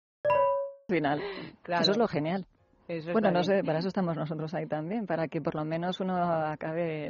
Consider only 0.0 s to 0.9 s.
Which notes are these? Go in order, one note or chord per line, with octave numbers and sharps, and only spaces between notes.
D5
B5
C#5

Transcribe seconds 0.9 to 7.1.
final. Eso es lo genial. bueno, no sé, para eso estamos nosotros ahí también, para que por lo menos uno acabe